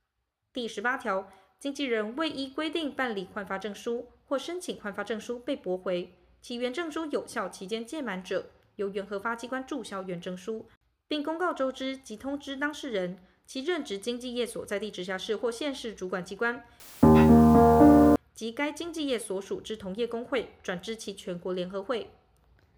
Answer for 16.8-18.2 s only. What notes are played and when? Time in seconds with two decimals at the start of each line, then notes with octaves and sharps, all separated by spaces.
17.03 D#2
17.29 A#3
17.55 A#3
17.80 D4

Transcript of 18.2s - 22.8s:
及该经纪业所属之同业公会转知其全国联合会。